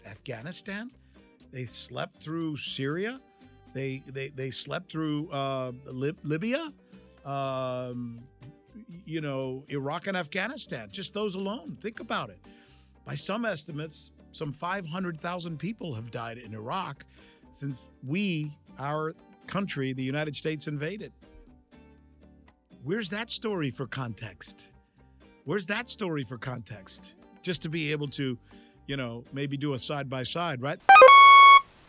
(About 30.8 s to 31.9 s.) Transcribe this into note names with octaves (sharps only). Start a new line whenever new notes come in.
G5
D#6
C5
C#6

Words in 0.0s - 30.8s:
Afghanistan? They slept through Syria? They they they slept through uh, Lib- Libya? Um, you know, Iraq and Afghanistan. Just those alone. Think about it. By some estimates, some 500,000 people have died in Iraq since we, our country, the United States, invaded. Where's that story for context? Where's that story for context? Just to be able to, you know, maybe do a side by side, right?